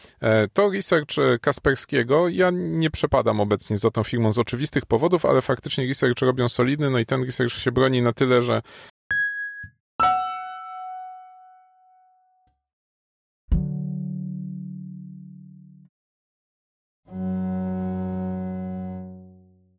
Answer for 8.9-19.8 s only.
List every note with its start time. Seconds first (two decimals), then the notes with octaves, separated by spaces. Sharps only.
9.11 G#6
10.00 F#5 E6
13.52 D3 F#3
17.09 F#2 F#3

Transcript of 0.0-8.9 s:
e, to research Kasperskiego. Ja nie przepadam obecnie za tą firmą z oczywistych powodów, ale faktycznie research robią solidny, no i ten research się broni na tyle, że